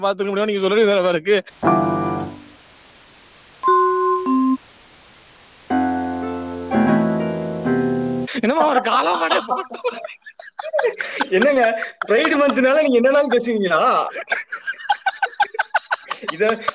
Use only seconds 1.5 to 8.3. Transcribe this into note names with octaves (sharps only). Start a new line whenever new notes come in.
G1 G2 E3 F4 F#5 D6
F#4 C6
C4
F2 D#4 F#5
A4
E2 B2 A3 E4 C#5 G5
F2 E3 A3 E4 F#4 D#5
A#4
C3 B3